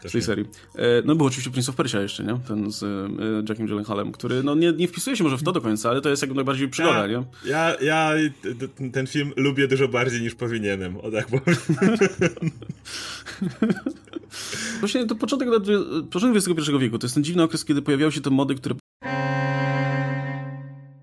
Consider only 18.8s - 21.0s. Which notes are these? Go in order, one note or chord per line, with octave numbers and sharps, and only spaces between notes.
C#3 C4